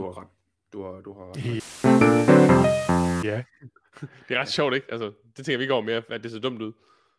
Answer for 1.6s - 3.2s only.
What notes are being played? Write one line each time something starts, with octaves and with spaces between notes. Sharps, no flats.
C3 A3 C4
A#2 D4 A4 D7
D3 F#3 C4 D4 B4 C5
F2 C3 G3 C5
D#5
F2